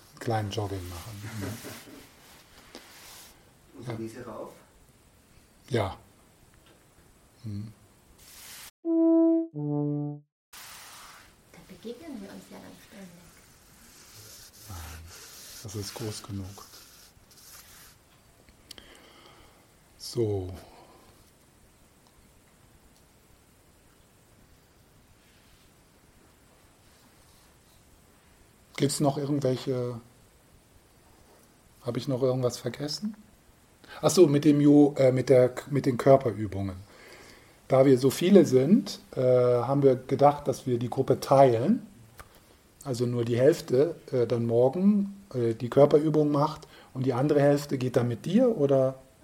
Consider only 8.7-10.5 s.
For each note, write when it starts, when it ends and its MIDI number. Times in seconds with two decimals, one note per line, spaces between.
8.85 9.41 64
9.55 10.12 50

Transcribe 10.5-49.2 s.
Da begegnen wir uns ja dann. Das ist groß genug. So. Gibt es noch irgendwelche? Habe ich noch irgendwas vergessen? Achso, mit, dem jo, äh, mit, der, mit den Körperübungen. Da wir so viele sind, äh, haben wir gedacht, dass wir die Gruppe teilen also nur die Hälfte äh, dann morgen äh, die Körperübung macht und die andere Hälfte geht dann mit dir oder?